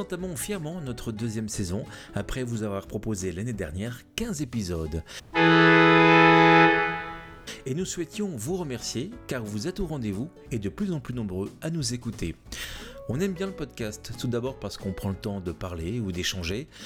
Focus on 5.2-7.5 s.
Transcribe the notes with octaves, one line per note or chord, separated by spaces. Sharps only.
E3 G#4 A4 B4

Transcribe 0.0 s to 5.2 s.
entamons fièrement notre deuxième saison après vous avoir proposé l'année dernière 15 épisodes.